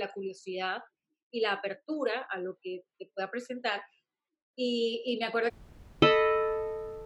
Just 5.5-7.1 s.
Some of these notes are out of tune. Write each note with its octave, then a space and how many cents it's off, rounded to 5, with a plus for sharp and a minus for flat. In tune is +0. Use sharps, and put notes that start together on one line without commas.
A4 +0 D#5 -10 B5 +0